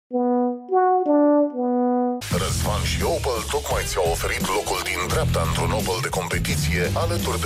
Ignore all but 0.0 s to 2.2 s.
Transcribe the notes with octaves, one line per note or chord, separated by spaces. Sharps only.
B3
F#4
D4
B3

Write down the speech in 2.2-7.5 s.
Răzvan și Opel tocmai ți-au oferit locul din dreapta într-un Opel de competiție alături de